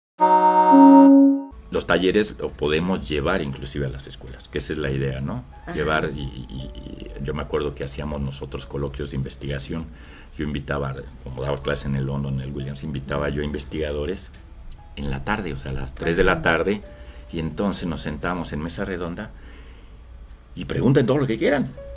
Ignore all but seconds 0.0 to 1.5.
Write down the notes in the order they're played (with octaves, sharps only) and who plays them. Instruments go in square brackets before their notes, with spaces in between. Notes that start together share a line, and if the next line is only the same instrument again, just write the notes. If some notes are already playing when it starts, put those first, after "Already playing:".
[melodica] F#3 D#4
[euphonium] C#4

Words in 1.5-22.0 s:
los talleres los podemos llevar inclusive a las escuelas, que esa es la idea, ¿no? Llevar, y, yo me acuerdo que hacíamos nosotros coloquios de investigación, yo invitaba, como daba clase en el London, en el Williams, invitaba yo investigadores en la tarde, o sea, a las 3 de la tarde, y entonces nos sentamos en mesa redonda y pregunten todo lo que quieran.